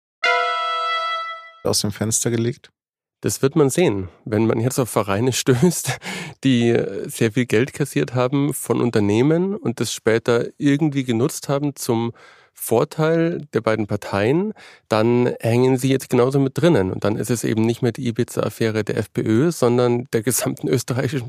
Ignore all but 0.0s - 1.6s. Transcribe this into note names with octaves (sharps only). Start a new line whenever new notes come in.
B4 E5 F5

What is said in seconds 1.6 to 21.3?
aus dem Fenster gelegt? Das wird man sehen, wenn man jetzt auf Vereine stößt, die sehr viel Geld kassiert haben von Unternehmen und das später irgendwie genutzt haben zum Vorteil der beiden Parteien, dann hängen sie jetzt genauso mit drinnen. Und dann ist es eben nicht mehr die Ibiza-Affäre der FPÖ, sondern der gesamten österreichischen